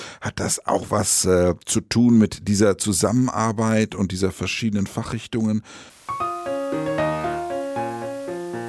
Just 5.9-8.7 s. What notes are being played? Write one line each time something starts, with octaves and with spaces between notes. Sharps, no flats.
C#6
F4 D#6
C#4
D#3
C#5
D#2 D#5
F4
C#4
A#2 G#5
C#4
F3
A#2